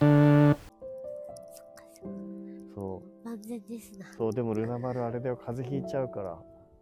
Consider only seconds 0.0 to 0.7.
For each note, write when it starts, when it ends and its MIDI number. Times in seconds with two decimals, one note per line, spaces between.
0.01 0.52 50